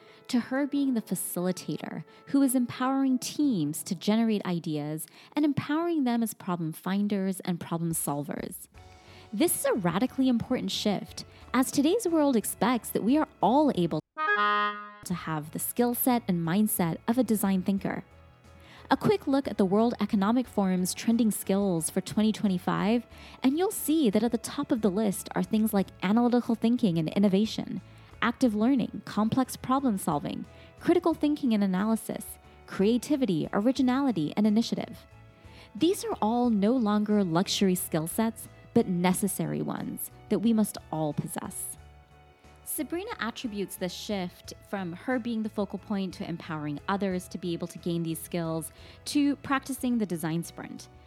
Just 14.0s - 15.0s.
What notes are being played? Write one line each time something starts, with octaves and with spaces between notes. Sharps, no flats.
D#4
G#4
G#3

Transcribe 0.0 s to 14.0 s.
to her being the facilitator who is empowering teams to generate ideas and empowering them as problem finders and problem solvers. This is a radically important shift, as today's world expects that we are all able